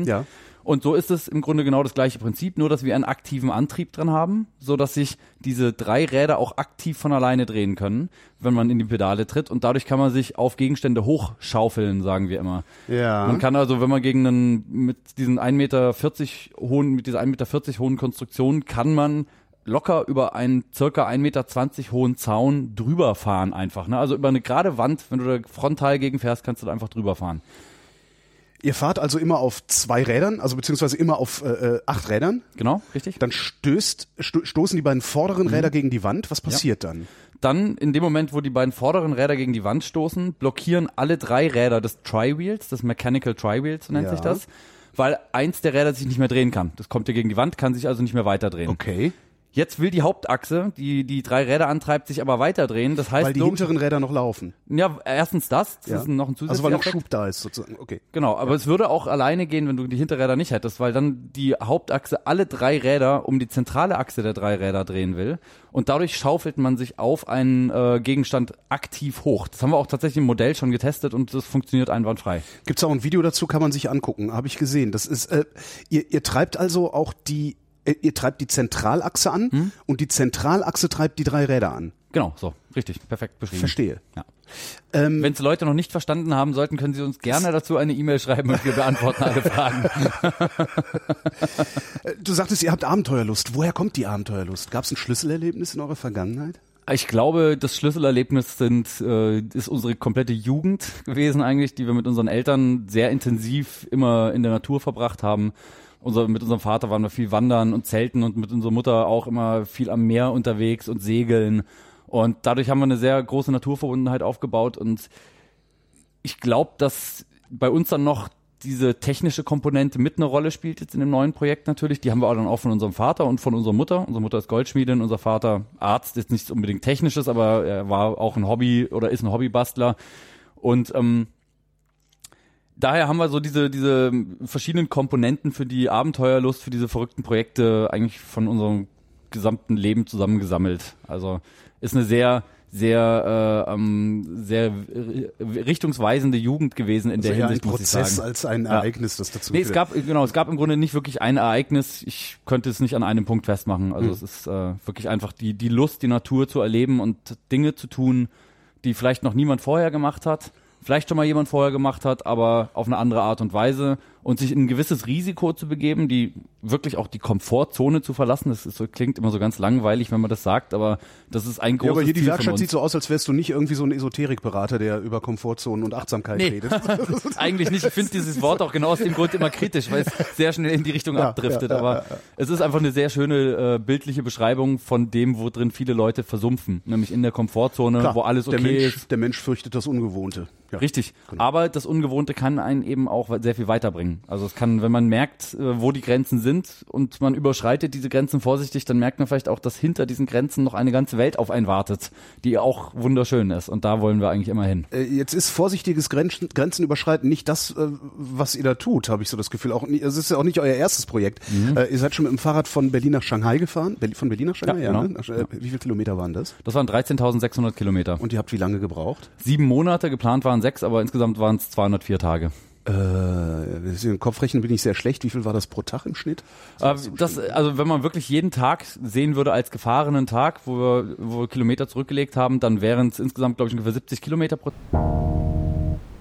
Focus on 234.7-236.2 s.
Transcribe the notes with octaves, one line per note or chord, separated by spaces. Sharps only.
F1 D#2